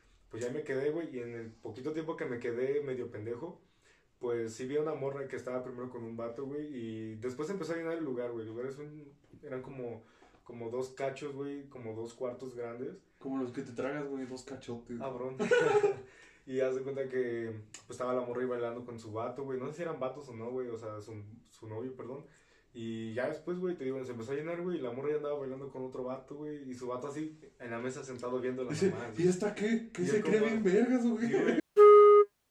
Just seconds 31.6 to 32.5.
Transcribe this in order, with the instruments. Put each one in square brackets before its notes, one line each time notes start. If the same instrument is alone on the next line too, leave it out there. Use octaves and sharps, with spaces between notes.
[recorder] G#4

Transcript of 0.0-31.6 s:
Pues ya me quedé, güey, y en el poquito tiempo que me quedé medio pendejo, pues sí vi a una morra que estaba primero con un vato, güey, y después empezó a llenar el lugar, güey. El lugar es un, eran como, como dos cachos, güey, como dos cuartos grandes. Como los que te tragas, güey, dos cachotes. Cabrón. y haz de cuenta que pues, estaba la morra ahí bailando con su vato, güey. No sé si eran vatos o no, güey. O sea, su, su novio, perdón. Y ya después, güey, te digo, se empezó a llenar, güey. Y la morra ya andaba bailando con otro vato, güey. Y su vato así en la mesa sentado viendo la Dice, mamá. ¿y esta qué? ¿Qué Y se cree como- bien vergas, güey?